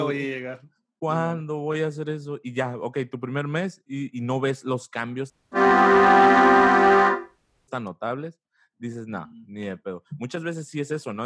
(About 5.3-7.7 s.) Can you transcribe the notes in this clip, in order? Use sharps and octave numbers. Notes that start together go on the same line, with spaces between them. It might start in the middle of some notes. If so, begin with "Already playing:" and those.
G3 B3 C4 F4 G4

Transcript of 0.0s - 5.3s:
voy a llegar. ¿Cuándo voy a hacer eso? Y ya, ok, tu primer mes y, no ves los cambios